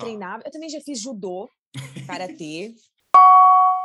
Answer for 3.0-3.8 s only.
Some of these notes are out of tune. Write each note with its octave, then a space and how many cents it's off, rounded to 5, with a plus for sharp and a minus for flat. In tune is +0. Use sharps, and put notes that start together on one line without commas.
F#5 +0 C#6 +20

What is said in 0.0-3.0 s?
treinava. Eu também já fiz judô, karatê.